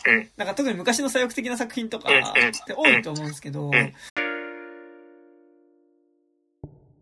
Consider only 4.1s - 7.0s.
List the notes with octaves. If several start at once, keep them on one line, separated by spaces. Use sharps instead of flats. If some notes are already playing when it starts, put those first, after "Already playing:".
D4 F4 A#4 C#5 D5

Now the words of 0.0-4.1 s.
なんか特に昔の左翼的な作品とかって多いと思うんですけど、